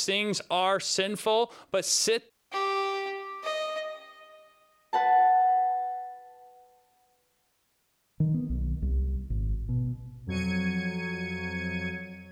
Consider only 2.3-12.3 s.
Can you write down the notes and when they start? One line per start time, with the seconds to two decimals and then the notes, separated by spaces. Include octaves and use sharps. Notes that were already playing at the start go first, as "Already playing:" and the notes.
2.52 G4
3.43 D#5
4.93 B4 F#5 A5
8.20 D#3
8.34 B3
8.49 B1
8.82 C2
9.30 G#1
9.69 B2
10.27 F2 F#3 G#6 C#7 D#7